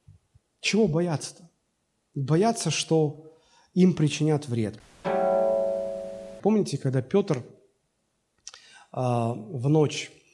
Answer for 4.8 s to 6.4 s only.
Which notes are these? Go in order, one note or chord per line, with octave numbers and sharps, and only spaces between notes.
F#3 G3 A3 E4